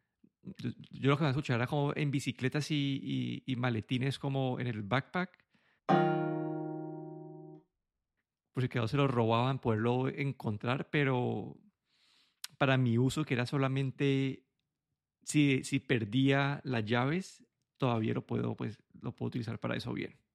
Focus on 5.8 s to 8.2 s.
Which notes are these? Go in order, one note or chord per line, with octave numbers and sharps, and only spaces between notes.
D#3 F#3 F4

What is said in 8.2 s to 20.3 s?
por si quedó se lo robaban, poderlo encontrar, pero para mi uso, que era solamente si, si perdía las llaves, todavía lo puedo, pues, lo puedo utilizar para eso bien.